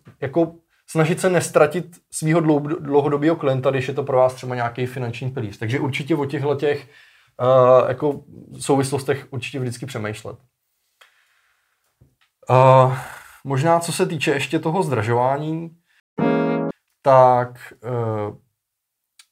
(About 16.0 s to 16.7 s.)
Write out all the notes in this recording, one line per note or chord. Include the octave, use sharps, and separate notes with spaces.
E3 G#3 A#3 C#4